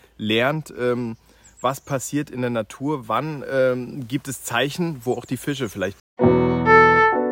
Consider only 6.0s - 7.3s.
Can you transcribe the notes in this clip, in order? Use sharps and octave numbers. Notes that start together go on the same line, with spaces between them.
E2 B2 F#3 B3 F#4
A4
B3 D4 F#4